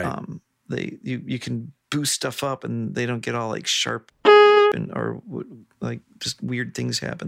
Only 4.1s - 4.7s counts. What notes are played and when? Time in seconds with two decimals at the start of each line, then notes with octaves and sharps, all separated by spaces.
4.25 G#4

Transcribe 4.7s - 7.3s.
and or like just weird things happen.